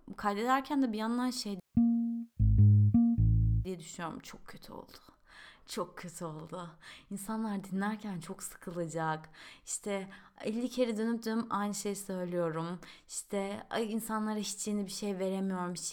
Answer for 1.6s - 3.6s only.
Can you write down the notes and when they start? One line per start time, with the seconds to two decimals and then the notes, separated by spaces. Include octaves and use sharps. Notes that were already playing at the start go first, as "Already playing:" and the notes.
1.77 A#3
2.39 G#1
2.58 G#2
2.94 A#3
3.18 A1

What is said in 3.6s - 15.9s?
diye düşünüyorum. Çok kötü oldu çok kötü oldu. İnsanlar dinlerken çok sıkılacak. İşte 50 kere dönüp dönüp aynı şeyi söylüyorum. İşte insanlara hiç yeni bir şey veremiyorum. Hiç